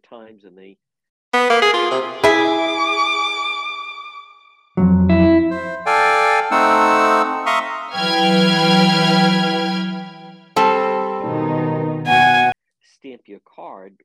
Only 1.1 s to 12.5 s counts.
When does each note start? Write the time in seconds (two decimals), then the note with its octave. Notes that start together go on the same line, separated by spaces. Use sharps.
1.34 B3
1.50 A#3
1.62 G#4
1.74 F4
1.91 C3
2.24 E4 G#4 E5 D6
4.77 F2 G#2 F#3
5.09 E4
5.51 C5
5.86 A4 D5 F5 G5 G#5
6.51 A3 C4 D#4 F#5 E6
7.46 E5 F5 A#5 C6 C#6 D#6
7.95 E3 F#3 B4 G5 F6 G#6
10.56 G3 C4 A4
11.24 B2 D#3 D#4
12.07 B2 F#5 G#5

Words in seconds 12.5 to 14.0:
stamp your card.